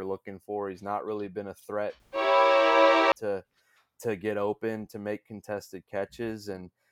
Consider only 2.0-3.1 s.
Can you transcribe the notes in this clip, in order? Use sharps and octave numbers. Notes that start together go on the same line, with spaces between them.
E4 G4 A#4 C#5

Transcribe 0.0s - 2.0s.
looking for. He's not really been a threat